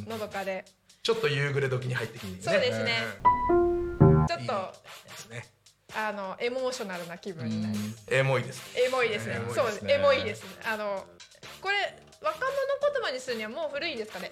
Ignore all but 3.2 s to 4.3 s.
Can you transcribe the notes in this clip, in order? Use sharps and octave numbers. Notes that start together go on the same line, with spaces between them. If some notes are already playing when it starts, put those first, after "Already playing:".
B5
F4
D#2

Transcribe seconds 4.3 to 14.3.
ちょっといいですね。あのエモーショナルな気分になります、エモいですエモいですね。そうねエモいですあのこれ若者言葉にするにはもう古いですかね？